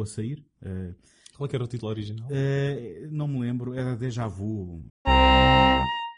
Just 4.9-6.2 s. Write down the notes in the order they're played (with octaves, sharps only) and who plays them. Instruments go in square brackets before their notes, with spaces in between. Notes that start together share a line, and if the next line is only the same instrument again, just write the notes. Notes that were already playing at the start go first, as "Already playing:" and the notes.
[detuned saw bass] C2 [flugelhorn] C4 [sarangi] A#5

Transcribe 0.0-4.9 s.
a Sair. Uh, qual é era o título original? uh, não me lembro, era Deja Vu.